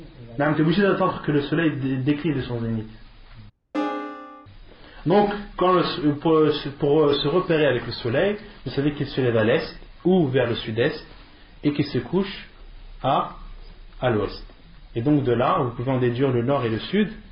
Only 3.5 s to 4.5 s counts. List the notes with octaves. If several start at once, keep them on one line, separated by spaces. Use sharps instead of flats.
C4 D4 G#4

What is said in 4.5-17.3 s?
Donc, quand pour, se repérer avec le soleil, vous savez qu'il se lève à l'est ou vers le sud-est et qu'il se couche à, à l'ouest. Et donc de là, vous pouvez en déduire le nord et le sud